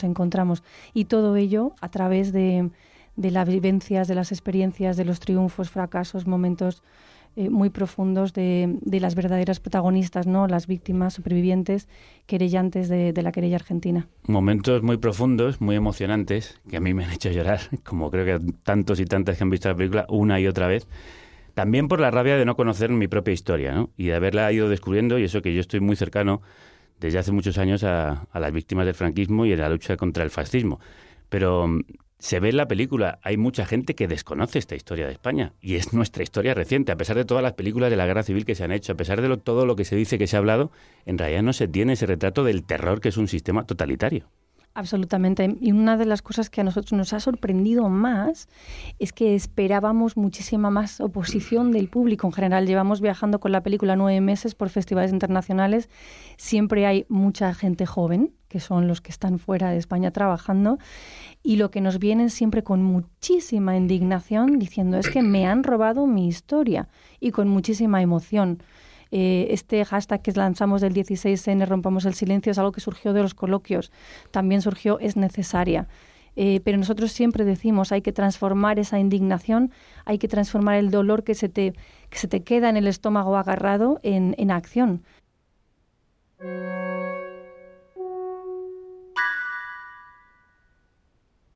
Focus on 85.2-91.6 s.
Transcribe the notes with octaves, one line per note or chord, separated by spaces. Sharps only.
F#3 C5 C#5
F#4
B5 D6 F#6 G#6 A#6 B6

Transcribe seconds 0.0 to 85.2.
encontramos. Y todo ello a través de, de las vivencias, de las experiencias, de los triunfos, fracasos, momentos eh, muy profundos de, de las verdaderas protagonistas, ¿no? las víctimas supervivientes, querellantes de, de la querella argentina. Momentos muy profundos, muy emocionantes, que a mí me han hecho llorar, como creo que tantos y tantas que han visto la película una y otra vez. También por la rabia de no conocer mi propia historia, ¿no? Y de haberla ido descubriendo, y eso que yo estoy muy cercano desde hace muchos años a, a las víctimas del franquismo y en la lucha contra el fascismo. Pero se ve en la película, hay mucha gente que desconoce esta historia de España, y es nuestra historia reciente, a pesar de todas las películas de la guerra civil que se han hecho, a pesar de lo- todo lo que se dice que se ha hablado, en realidad no se tiene ese retrato del terror que es un sistema totalitario. Absolutamente. Y una de las cosas que a nosotros nos ha sorprendido más es que esperábamos muchísima más oposición del público. En general, llevamos viajando con la película nueve meses por festivales internacionales. Siempre hay mucha gente joven, que son los que están fuera de España trabajando, y lo que nos vienen siempre con muchísima indignación diciendo es que me han robado mi historia y con muchísima emoción. Eh, este hashtag que lanzamos del 16N, Rompamos el Silencio, es algo que surgió de los coloquios. También surgió, es necesaria. Eh, pero nosotros siempre decimos, hay que transformar esa indignación, hay que transformar el dolor que se te, que se te queda en el estómago agarrado en, en acción.